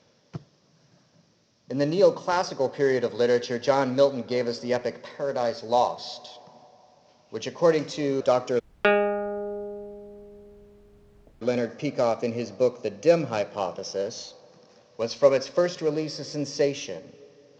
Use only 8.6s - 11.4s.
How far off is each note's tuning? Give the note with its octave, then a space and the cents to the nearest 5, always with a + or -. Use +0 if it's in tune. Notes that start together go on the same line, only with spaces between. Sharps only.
G#3 -25